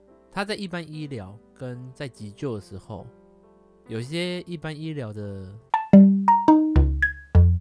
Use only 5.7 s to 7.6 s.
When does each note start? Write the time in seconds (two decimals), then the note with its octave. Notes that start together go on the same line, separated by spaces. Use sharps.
5.74 A5
5.93 G3
6.28 A#5
6.48 D#4
6.76 C#2
7.02 G#6
7.35 F2